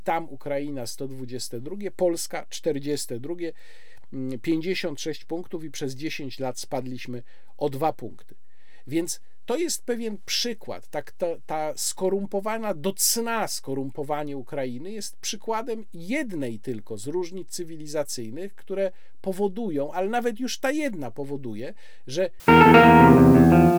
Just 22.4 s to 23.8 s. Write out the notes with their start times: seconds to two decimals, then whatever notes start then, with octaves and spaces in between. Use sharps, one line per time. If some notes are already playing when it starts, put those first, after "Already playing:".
22.48 E2 A#4
22.61 E2 A4
22.74 A#3 A#4
22.82 E2
23.00 C3
23.17 E2
23.34 E2
23.52 F3